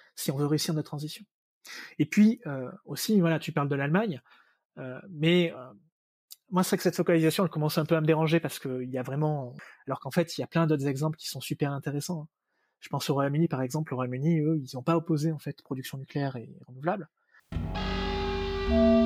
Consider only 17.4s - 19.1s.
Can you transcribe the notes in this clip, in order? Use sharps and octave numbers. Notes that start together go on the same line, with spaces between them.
F#1 D#2
G4 G#5
D2 A#3 E5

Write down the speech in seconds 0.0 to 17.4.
si on veut réussir notre transition. Et puis euh, aussi, voilà, tu parles de l'Allemagne, euh, mais euh, moi c'est que cette focalisation elle commence un peu à me déranger parce qu'il y a vraiment, alors qu'en fait il y a plein d'autres exemples qui sont super intéressants. Hein. Je pense au Royaume-Uni par exemple. Au Royaume-Uni, eux, ils n'ont pas opposé en fait production nucléaire et renouvelable.